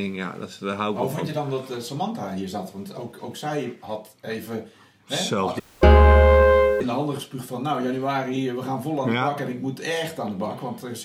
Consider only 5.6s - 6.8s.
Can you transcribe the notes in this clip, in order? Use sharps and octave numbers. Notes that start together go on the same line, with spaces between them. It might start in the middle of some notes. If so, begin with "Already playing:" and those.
D2 G#3 C5